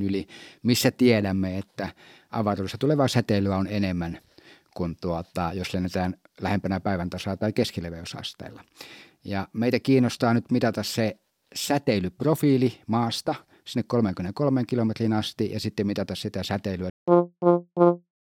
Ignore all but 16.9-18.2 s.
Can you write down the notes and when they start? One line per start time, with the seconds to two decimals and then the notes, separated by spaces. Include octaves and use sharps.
17.08 F3
17.43 F3
17.78 F3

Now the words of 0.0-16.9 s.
yli, missä tiedämme, että avaruudessa tulevaa säteilyä on enemmän kuin tuota, jos lennetään lähempänä päivän tasaa tai keskileveysasteella. Ja meitä kiinnostaa nyt mitata se säteilyprofiili maasta sinne 33 kilometrin asti ja sitten mitata sitä säteilyä